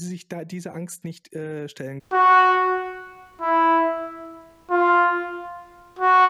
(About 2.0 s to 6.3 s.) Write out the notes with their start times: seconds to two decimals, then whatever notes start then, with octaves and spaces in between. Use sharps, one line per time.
2.13 F#4
3.41 E4
4.70 F4
5.99 F#4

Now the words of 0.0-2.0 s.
sich da diese Angst nicht äh, stellen